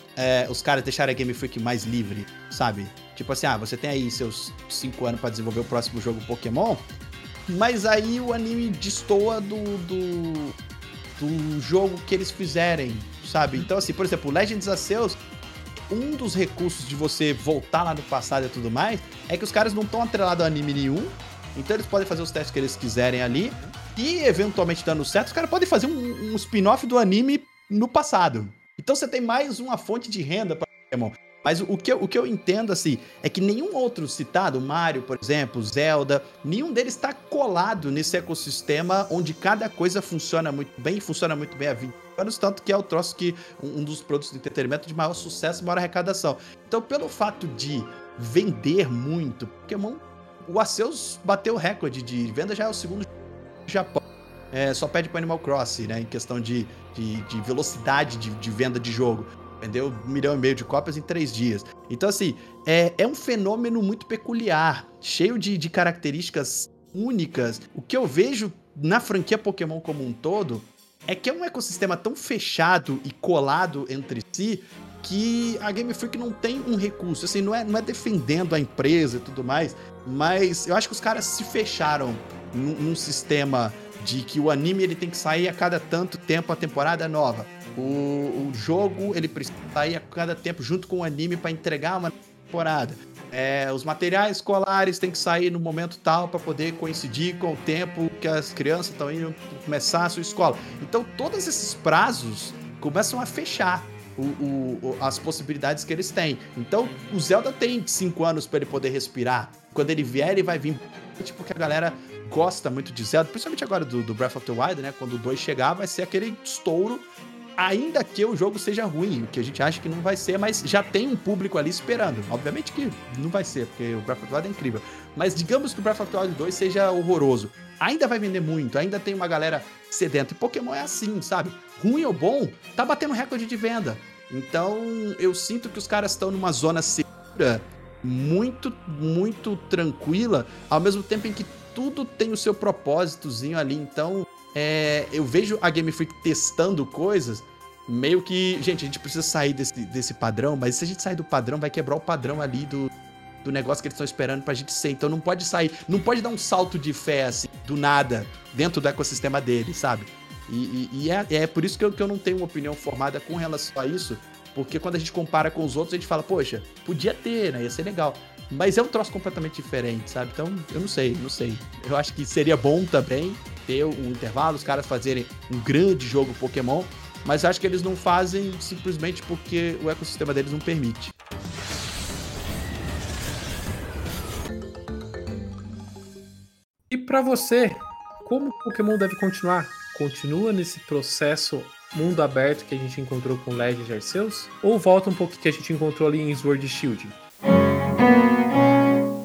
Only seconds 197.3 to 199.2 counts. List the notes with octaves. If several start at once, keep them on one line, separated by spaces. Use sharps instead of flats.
F#2 C#3 G#3 C#4
B2 A#3 B3
B2 G#3 C#4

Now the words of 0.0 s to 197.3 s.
é, os caras deixarem a Game Freak mais livre, sabe? Tipo assim, ah, você tem aí seus 5 anos pra desenvolver o próximo jogo Pokémon, mas aí o anime destoa do, do, do jogo que eles fizerem, sabe? Então, assim, por exemplo, Legends Arceus, um dos recursos de você voltar lá no passado e tudo mais, é que os caras não estão atrelados a anime nenhum, então eles podem fazer os testes que eles quiserem ali, e eventualmente dando certo, os caras podem fazer um, um spin-off do anime no passado. Então você tem mais uma fonte de renda para Pokémon. Mas o que, eu, o que eu entendo, assim, é que nenhum outro citado, Mario, por exemplo, Zelda, nenhum deles está colado nesse ecossistema onde cada coisa funciona muito bem funciona muito bem há 20 anos, tanto que é o troço que um dos produtos de entretenimento de maior sucesso e maior arrecadação. Então, pelo fato de vender muito, Pokémon, o Arceus bateu o recorde de venda, já é o segundo Japão. É, só pede para Animal Crossing, né, em questão de, de, de velocidade de, de venda de jogo. Vendeu um milhão e meio de cópias em três dias. Então, assim, é, é um fenômeno muito peculiar, cheio de, de características únicas. O que eu vejo na franquia Pokémon como um todo é que é um ecossistema tão fechado e colado entre si que a Game Freak não tem um recurso. Assim, não é, não é defendendo a empresa e tudo mais, mas eu acho que os caras se fecharam num, num sistema de que o anime ele tem que sair a cada tanto tempo a temporada nova. O, o jogo ele precisa sair a cada tempo junto com o anime para entregar uma temporada. É, os materiais escolares têm que sair no momento tal para poder coincidir com o tempo que as crianças estão indo começar a sua escola. Então, todos esses prazos começam a fechar o, o, as possibilidades que eles têm. Então, o Zelda tem 5 anos para ele poder respirar. Quando ele vier, ele vai vir porque a galera gosta muito de Zelda, principalmente agora do, do Breath of the Wild, né? Quando o 2 chegar, vai ser aquele estouro ainda que o jogo seja ruim, o que a gente acha que não vai ser, mas já tem um público ali esperando. Obviamente que não vai ser, porque o Breath of the Wild é incrível. Mas digamos que o Breath of the Wild 2 seja horroroso. Ainda vai vender muito, ainda tem uma galera sedenta. E Pokémon é assim, sabe? Ruim ou bom, tá batendo recorde de venda. Então, eu sinto que os caras estão numa zona segura, muito, muito tranquila, ao mesmo tempo em que tudo tem o seu propósitozinho ali. Então, é, eu vejo a Game Freak testando coisas meio que. Gente, a gente precisa sair desse, desse padrão, mas se a gente sair do padrão, vai quebrar o padrão ali do, do negócio que eles estão esperando pra gente ser. Então não pode sair, não pode dar um salto de fé assim, do nada, dentro do ecossistema deles, sabe? E, e, e é, é, por isso que eu, que eu não tenho uma opinião formada com relação a isso, porque quando a gente compara com os outros, a gente fala, poxa, podia ter, né? Ia ser legal. Mas é um troço completamente diferente, sabe? Então, eu não sei, não sei. Eu acho que seria bom também ter um intervalo, os caras fazerem um grande jogo Pokémon, mas acho que eles não fazem simplesmente porque o ecossistema deles não permite. E para você, como o Pokémon deve continuar? Continua nesse processo mundo aberto que a gente encontrou com Legend Arceus? Ou volta um pouco que a gente encontrou ali em Sword Shield?